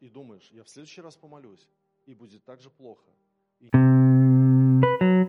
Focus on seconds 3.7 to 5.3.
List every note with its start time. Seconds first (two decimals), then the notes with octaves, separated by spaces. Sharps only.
3.74 C3
4.83 B4
5.01 F#3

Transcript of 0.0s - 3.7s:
и думаешь, я в следующий раз помолюсь, и будет так же плохо, и